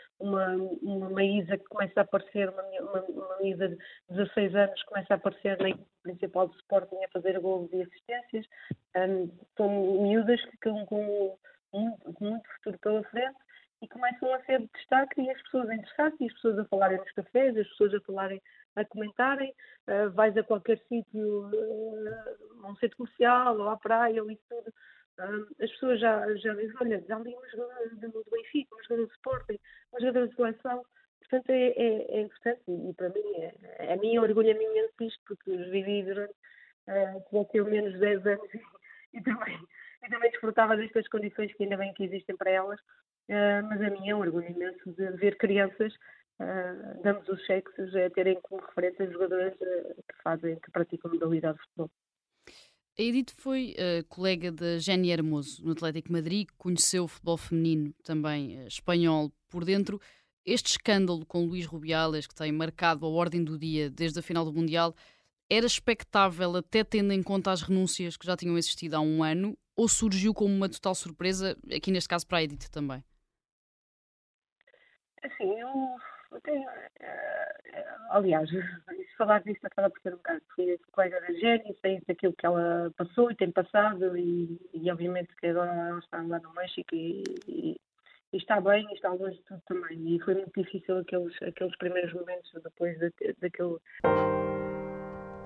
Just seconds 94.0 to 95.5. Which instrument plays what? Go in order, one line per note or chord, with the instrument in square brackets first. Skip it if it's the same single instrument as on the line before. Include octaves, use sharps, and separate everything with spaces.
[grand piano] G2 D#3 G3 A#4 C5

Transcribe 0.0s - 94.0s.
uma, uma Isa que começa a aparecer, uma, uma, uma Isa de 16 anos começa a aparecer na equipe principal do Sporting a fazer gols e assistências. Um, são miúdas que ficam com muito, muito futuro pela frente e começam a ser de destaque e as pessoas a interessar-se, e as pessoas a falarem nos cafés, as pessoas a falarem, a comentarem, uh, vais a qualquer sítio, uh, a um centro comercial ou à praia ou isso tudo, uh, as pessoas já, já dizem, olha, já li uma jogadora do Benfica, uma jogadora do Sporting, uma jogadora de seleção, portanto é, é, é importante e, e, para mim, é, é a mim orgulho-me imenso disto, porque vivi durante, uh, pelo menos 10 anos e, e também e também desfrutava destas condições que ainda bem que existem para elas Uh, mas a mim é um orgulho imenso de ver crianças uh, dando os cheques a terem como referência jogadores uh, que fazem, que praticam modalidade de futebol. A Edith foi uh, colega da Jenny Hermoso no Atlético Madrid, conheceu o futebol feminino também uh, espanhol por dentro. Este escândalo com Luís Rubiales, que tem marcado a ordem do dia desde a final do Mundial, era expectável até tendo em conta as renúncias que já tinham existido há um ano ou surgiu como uma total surpresa, aqui neste caso para a Edith também? Assim, eu, tenho. Uh, aliás, se falar disso acaba por ser um bocado. Fui colega da Jenny, sei daquilo que ela passou e tem passado, e, e obviamente que agora ela está lá no México e, e, e, está bem e está longe de tudo também. E foi muito difícil aqueles, aqueles primeiros momentos depois de, daquilo,